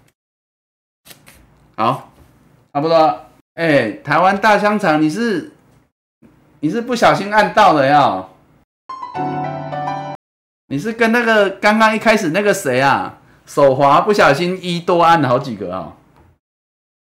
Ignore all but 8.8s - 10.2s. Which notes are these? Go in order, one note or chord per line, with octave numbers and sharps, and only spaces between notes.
C6
B5
F#2 D3 F#3 C4 E4 F#5 A5
F#5
E5 G5
D5 F#5
G5 B5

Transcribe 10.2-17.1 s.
你是跟那个刚刚一开始那个谁啊，手滑不小心一多按了好几个啊？